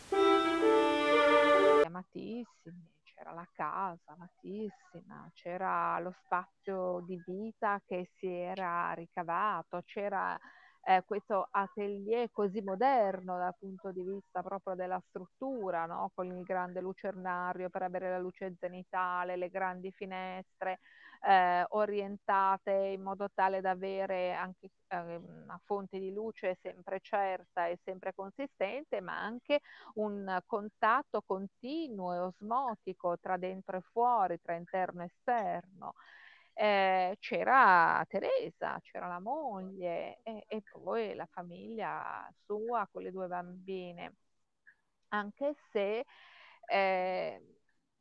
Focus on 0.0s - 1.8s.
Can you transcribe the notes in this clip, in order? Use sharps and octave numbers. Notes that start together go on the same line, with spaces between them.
E4 G4
D4 A4
A#4
G4
A4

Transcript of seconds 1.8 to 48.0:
amatissimi, c'era la casa amatissima, c'era lo spazio di vita che si era ricavato, c'era eh, questo atelier così moderno dal punto di vista proprio della struttura, no? con il grande lucernario per avere la luce zenitale, le grandi finestre eh, orientate in modo tale da avere anche eh, una fonte di luce sempre certa e sempre consistente, ma anche un contatto continuo e osmotico tra dentro e fuori, tra interno e esterno eh, c'era Teresa, c'era la moglie e, e, poi la famiglia sua con le due bambine. Anche se eh,